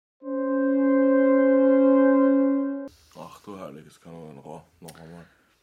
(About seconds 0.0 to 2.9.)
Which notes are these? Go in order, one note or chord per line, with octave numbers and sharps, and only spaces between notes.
C#4 C5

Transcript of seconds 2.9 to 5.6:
Ach du Heiliges, kann man noch, noch einmal.